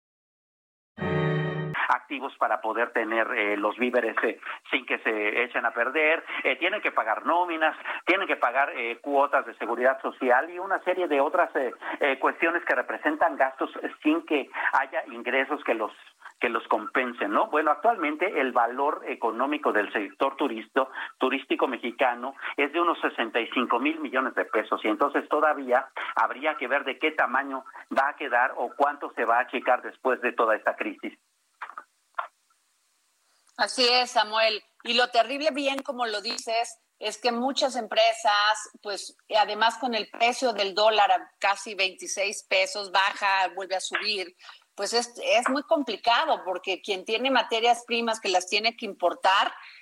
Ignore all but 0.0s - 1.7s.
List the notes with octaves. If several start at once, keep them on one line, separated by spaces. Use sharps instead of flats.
F#2 D3 D#3 F#3 G4 D#5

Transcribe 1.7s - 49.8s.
activos para poder tener eh, los víveres eh, sin que se echen a perder. Tienen que pagar nóminas, tienen que pagar cuotas de seguridad social y una serie de otras cuestiones que representan gastos sin que haya ingresos que los que los compensen, ¿no? Bueno, actualmente el valor económico del sector turístico, turístico mexicano es de unos 65 mil millones de pesos y entonces todavía habría que ver de qué tamaño va a quedar o cuánto se va a achicar después de toda esta crisis. Así es, Samuel. Y lo terrible, bien como lo dices, es que muchas empresas, pues además con el precio del dólar a casi 26 pesos, baja, vuelve a subir, pues es, es muy complicado porque quien tiene materias primas que las tiene que importar,